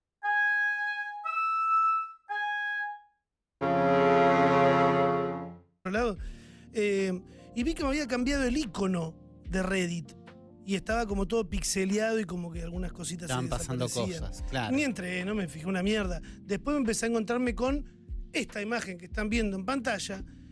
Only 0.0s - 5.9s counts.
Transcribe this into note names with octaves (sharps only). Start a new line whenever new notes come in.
G#5
E6
G#5
F2 C#3